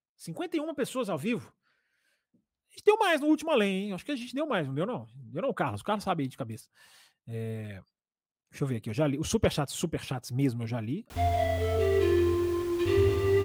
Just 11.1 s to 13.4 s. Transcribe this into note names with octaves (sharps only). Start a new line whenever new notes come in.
F2 F5
F5
E5
A4
G4
F4
F4
G2 G4
F2
G2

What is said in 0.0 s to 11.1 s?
51 pessoas ao vivo. A gente deu mais no último além, hein? Acho que a gente deu mais, não deu não? Deu não, Carlos. O Carlos sabe aí de cabeça. É, Deixa eu ver aqui, eu já li. Os superchats, superchats mesmo eu já li.